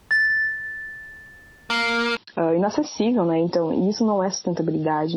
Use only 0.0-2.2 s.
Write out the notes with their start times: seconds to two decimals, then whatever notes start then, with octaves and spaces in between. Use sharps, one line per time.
0.11 A6
1.70 A#3